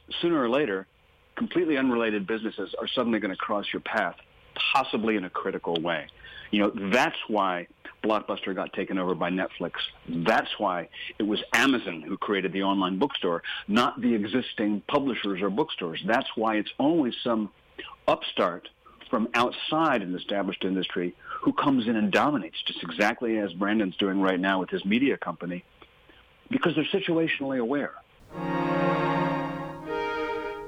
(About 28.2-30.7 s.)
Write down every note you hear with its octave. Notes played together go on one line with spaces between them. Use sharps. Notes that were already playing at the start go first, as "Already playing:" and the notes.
D#3 F3 C#4 A#5
D#4 G#4 A#4